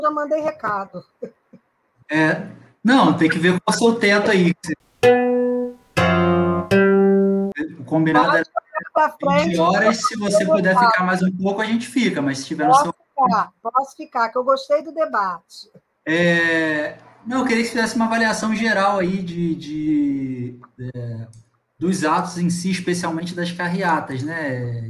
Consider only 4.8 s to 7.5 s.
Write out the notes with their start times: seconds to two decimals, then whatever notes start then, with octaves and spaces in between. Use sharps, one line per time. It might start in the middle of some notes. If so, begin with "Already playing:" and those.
5.03 B3
5.97 F#2 F3
6.71 G3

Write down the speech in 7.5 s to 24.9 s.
O combinado é de horas. Se você puder ficar mais um pouco, a gente fica, mas se tiver posso no seu. Ficar, posso ficar, que eu gostei do debate. É... Não, eu queria que você fizesse uma avaliação geral aí de, de, de, é, dos atos em si, especialmente das carreatas, né?